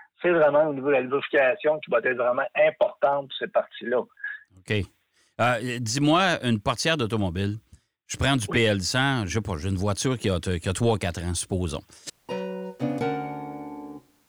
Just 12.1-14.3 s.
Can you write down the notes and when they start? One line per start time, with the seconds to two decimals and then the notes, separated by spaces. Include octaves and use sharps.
12.29 F#3 B4 A#5
12.79 F2 C#3 B3 D4
13.00 D2 D3 C#4 A#4 F#5 A5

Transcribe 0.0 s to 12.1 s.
c'est vraiment au niveau de la lubrification qui va être vraiment importante pour cette partie-là. OK. Euh, dis-moi, une portière d'automobile, je prends du PL100, je sais pas, j'ai une voiture qui a, qui a 3 4 ans, supposons.